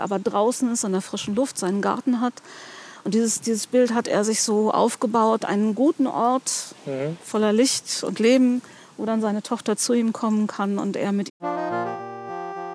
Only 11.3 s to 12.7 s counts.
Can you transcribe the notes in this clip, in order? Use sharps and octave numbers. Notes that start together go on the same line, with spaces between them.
F3 D4
D#4
A#2 F4
G4
A#2
F3
F3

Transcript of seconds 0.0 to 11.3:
aber draußen ist, an der frischen Luft, seinen Garten hat. Und dieses, dieses Bild hat er sich so aufgebaut, einen guten Ort mhm. voller Licht und Leben, wo dann seine Tochter zu ihm kommen kann und er mit